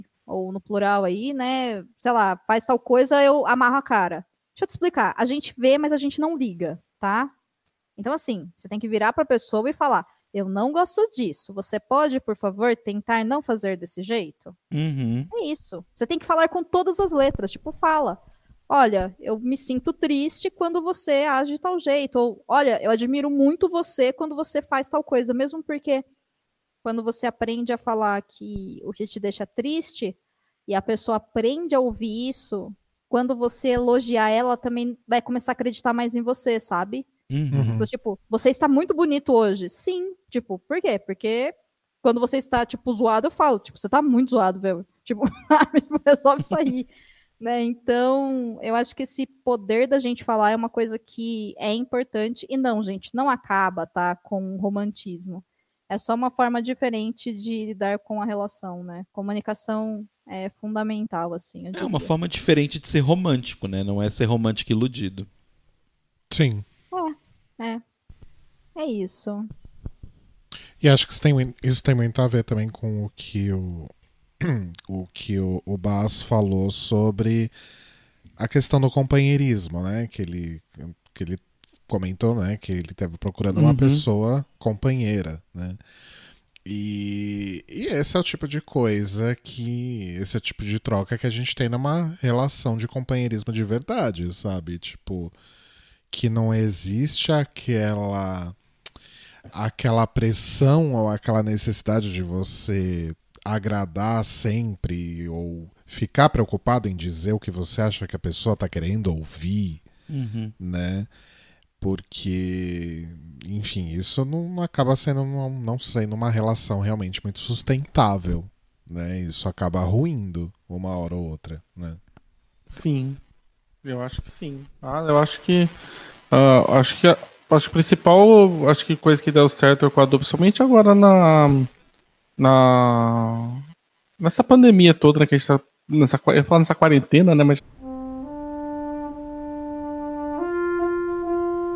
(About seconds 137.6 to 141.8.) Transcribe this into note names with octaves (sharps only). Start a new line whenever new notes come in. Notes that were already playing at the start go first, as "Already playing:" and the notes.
C4
D4
D4
F4
F4
F4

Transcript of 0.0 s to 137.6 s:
ou no plural aí, né, sei lá, faz tal coisa, eu amarro a cara. Deixa eu te explicar. A gente vê, mas a gente não liga, tá? Então, assim, você tem que virar para a pessoa e falar: eu não gosto disso. Você pode, por favor, tentar não fazer desse jeito? Uhum. É isso. Você tem que falar com todas as letras. Tipo, fala. Olha, eu me sinto triste quando você age de tal jeito. Ou, olha, eu admiro muito você quando você faz tal coisa. Mesmo porque quando você aprende a falar que o que te deixa triste e a pessoa aprende a ouvir isso, quando você elogiar ela, também vai começar a acreditar mais em você, sabe? Uhum. Tipo, você está muito bonito hoje. Sim. Tipo, por quê? Porque quando você está, tipo, zoado, eu falo, tipo, você tá muito zoado, velho. Tipo, resolve isso aí. né? Então, eu acho que esse poder da gente falar é uma coisa que é importante. E não, gente, não acaba, tá? Com romantismo. É só uma forma diferente de lidar com a relação, né? Comunicação é fundamental, assim. É uma forma diferente de ser romântico, né? Não é ser romântico iludido. Sim. É, é. É isso. E acho que isso tem, isso tem muito a ver também com o que o, o que o, o Bas falou sobre a questão do companheirismo, né? Que ele, que ele comentou, né? Que ele estava procurando uma uhum. pessoa companheira, né? E, e esse é o tipo de coisa que. Esse é o tipo de troca que a gente tem numa relação de companheirismo de verdade, sabe? Tipo, que não existe aquela. aquela pressão ou aquela necessidade de você agradar sempre ou ficar preocupado em dizer o que você acha que a pessoa está querendo ouvir, uhum. né? Porque, enfim, isso não acaba sendo não, não sendo uma relação realmente muito sustentável, né? Isso acaba ruindo uma hora ou outra, né? Sim, eu acho que sim. Ah, eu acho que uh, acho que acho que principal acho que coisa que deu certo com a Adobe, principalmente agora na na nessa pandemia toda né, que a gente tá nessa, eu falo nessa quarentena, né, mas